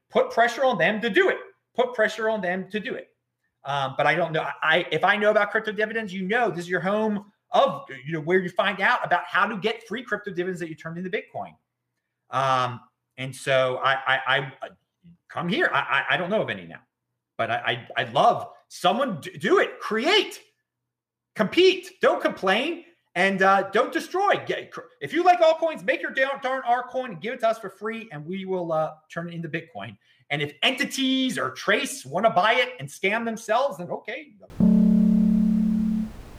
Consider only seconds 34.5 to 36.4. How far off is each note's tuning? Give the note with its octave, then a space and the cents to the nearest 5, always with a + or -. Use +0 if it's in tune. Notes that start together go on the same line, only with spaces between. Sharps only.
F#3 +0 A3 +0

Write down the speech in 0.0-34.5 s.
Put pressure on them to do it. Put pressure on them to do it. Um, but I don't know. I if I know about crypto dividends, you know this is your home of you know where you find out about how to get free crypto dividends that you turned into Bitcoin. Um, and so I, I, I come here. I, I, don't know of any now. But I, I, I love someone do it, create, compete, don't complain, and uh, don't destroy. Get, if you like altcoins, make your darn, darn R coin and give it to us for free, and we will uh, turn it into Bitcoin. And if entities or Trace want to buy it and scam themselves, then okay, I